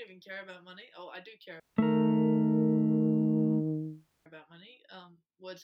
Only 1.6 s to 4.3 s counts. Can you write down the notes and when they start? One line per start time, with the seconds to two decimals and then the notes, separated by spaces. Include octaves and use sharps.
1.78 D#3 A3 A#4